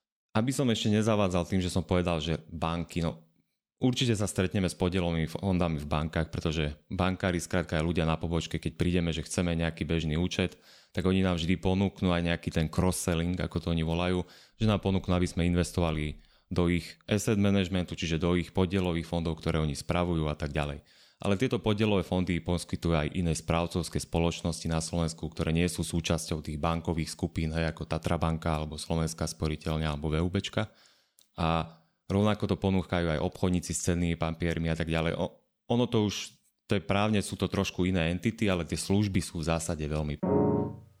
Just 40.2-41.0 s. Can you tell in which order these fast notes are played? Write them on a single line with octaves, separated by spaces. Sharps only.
F#3 F#2 G#3 D3 A#2